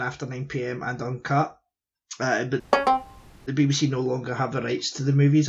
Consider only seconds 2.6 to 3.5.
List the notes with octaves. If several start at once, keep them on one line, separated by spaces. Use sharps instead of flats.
C#4
C4